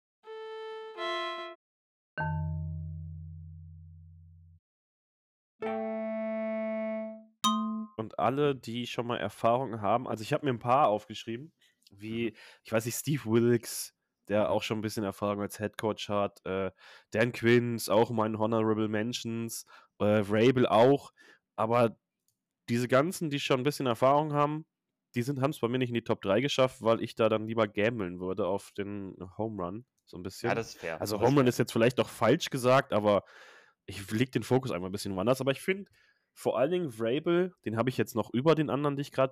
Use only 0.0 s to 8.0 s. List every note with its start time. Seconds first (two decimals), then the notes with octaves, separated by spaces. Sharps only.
0.25 A4
0.97 F4 E5
2.18 F2 D#3
5.62 A3 A4 G5
7.44 A3 C6 D#6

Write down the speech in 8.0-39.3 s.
Und alle, die schon mal Erfahrungen haben, also ich habe mir ein paar aufgeschrieben, wie, mhm. ich weiß nicht, Steve Wilkes, der auch schon ein bisschen Erfahrung als Head Coach hat. Äh, Dan Quinns, auch mein Honorable Mentions. Äh, Rabel auch. Aber diese ganzen, die schon ein bisschen Erfahrung haben, die haben es bei mir nicht in die Top 3 geschafft, weil ich da dann lieber gambeln würde auf den Home Run. So ein bisschen. Ja, das ist fair. Also Home Run ist jetzt vielleicht auch falsch gesagt, aber ich lege den Fokus einfach ein bisschen woanders. Aber ich finde, vor allen Dingen Vrabel, den habe ich jetzt noch über den anderen, die ich gerade